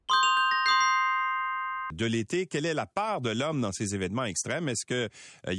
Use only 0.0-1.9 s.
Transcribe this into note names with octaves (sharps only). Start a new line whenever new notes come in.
C6 D#6 G6 G7
F7
G6
A#6
C6 D#6 G6 C7
C7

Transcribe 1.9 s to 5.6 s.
de l'été. Quelle est la part de l'homme dans ces événements extrêmes? Est-ce que il